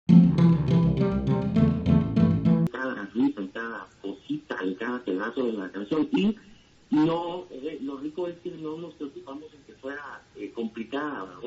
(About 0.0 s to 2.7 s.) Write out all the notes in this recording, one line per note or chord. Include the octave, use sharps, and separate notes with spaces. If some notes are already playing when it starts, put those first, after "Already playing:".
F3 A3 C4
D2
C3 E3
D2
C3 E3
C2
C3 G3
C2
C3 G3
E1
E2 D3 A3
E1
E2 D3 A3
A1
G2 E3 A3
A1
E3 A3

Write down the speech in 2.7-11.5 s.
cada risa, en cada cosita, en cada pedazo de la canción. Y no, eh, lo rico es que no nos preocupamos en que fuera eh, complicada